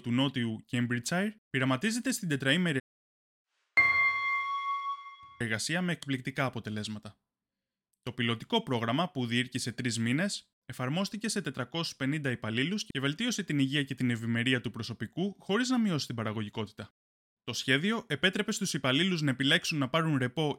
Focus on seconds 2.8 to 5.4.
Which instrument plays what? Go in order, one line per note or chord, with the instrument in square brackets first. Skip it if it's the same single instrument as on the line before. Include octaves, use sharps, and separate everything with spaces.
[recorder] C#6 [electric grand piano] C7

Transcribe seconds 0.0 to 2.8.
του νότιου Cambridgeshire πειραματίζεται στην τετραήμερη